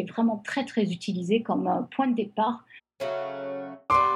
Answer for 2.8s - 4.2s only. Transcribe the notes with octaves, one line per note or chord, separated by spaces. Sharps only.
C#3 F#3 A3 C#4
G3 B3 D4 C6 D6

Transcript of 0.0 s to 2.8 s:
est vraiment très très utilisé comme point de départ